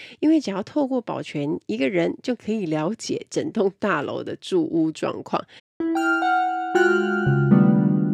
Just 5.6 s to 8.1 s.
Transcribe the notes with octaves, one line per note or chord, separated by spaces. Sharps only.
E4
G5 F6
F#5
G#3 F4 F#4 G5 F6 F#6
C#3
D#3 G3 A3 B3 D4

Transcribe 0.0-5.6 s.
因为只要透过保全一个人就可以了解整栋大楼的住屋状况，